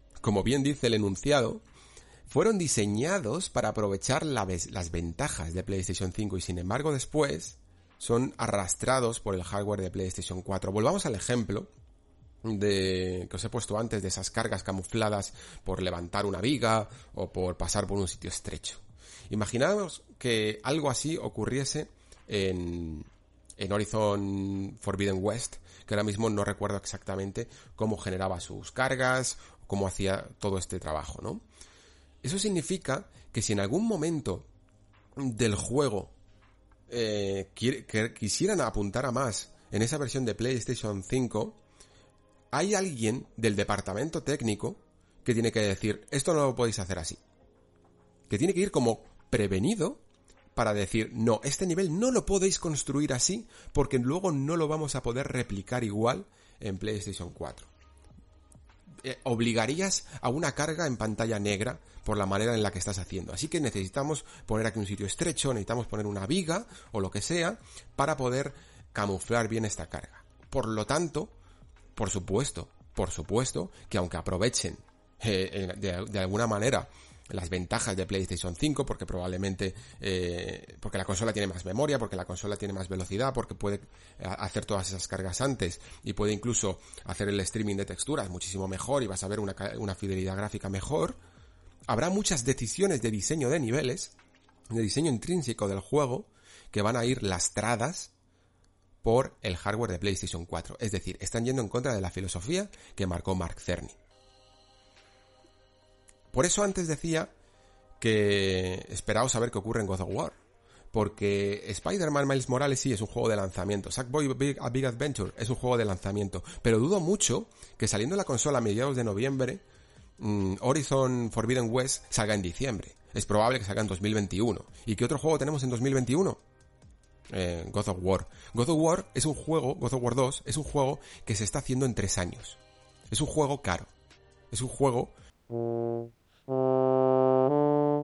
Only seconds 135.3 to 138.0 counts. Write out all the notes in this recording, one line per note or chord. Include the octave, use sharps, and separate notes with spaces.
A#2
C3
D3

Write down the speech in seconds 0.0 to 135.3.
como bien dice el enunciado, fueron diseñados para aprovechar las ventajas de PlayStation 5 y sin embargo después son arrastrados por el hardware de PlayStation 4. Volvamos al ejemplo de que os he puesto antes de esas cargas camufladas por levantar una viga o por pasar por un sitio estrecho. Imaginaos que algo así ocurriese en, en Horizon Forbidden West, que ahora mismo no recuerdo exactamente cómo generaba sus cargas, cómo hacía todo este trabajo, ¿no? Eso significa que si en algún momento del juego eh, quisieran apuntar a más en esa versión de PlayStation 5, hay alguien del departamento técnico que tiene que decir, esto no lo podéis hacer así. Que tiene que ir como prevenido para decir, no, este nivel no lo podéis construir así porque luego no lo vamos a poder replicar igual en PlayStation 4. Eh, obligarías a una carga en pantalla negra por la manera en la que estás haciendo. Así que necesitamos poner aquí un sitio estrecho, necesitamos poner una viga o lo que sea para poder camuflar bien esta carga. Por lo tanto, por supuesto, por supuesto, que aunque aprovechen eh, de, alguna manera las ventajas de PlayStation 5 porque probablemente eh, porque la consola tiene más memoria porque la consola tiene más velocidad porque puede eh, hacer todas esas cargas antes y puede incluso hacer el streaming de texturas muchísimo mejor y vas a ver una, una fidelidad gráfica mejor habrá muchas decisiones de diseño de niveles de diseño intrínseco del juego que van a ir lastradas por el hardware de PlayStation 4 es decir están yendo en contra de la filosofía que marcó Mark Cerny por eso antes decía que esperaos a ver qué ocurre en God of War. Porque Spider-Man Miles Morales sí es un juego de lanzamiento. Sackboy Big, A Big Adventure es un juego de lanzamiento. Pero dudo mucho que saliendo la consola a mediados de noviembre, mmm, Horizon Forbidden West salga en diciembre. Es probable que salga en 2021. ¿Y qué otro juego tenemos en 2021? Eh, God of War. God of War es un juego, God of War 2, es un juego que se está haciendo en tres años. Es un juego caro. Es un juego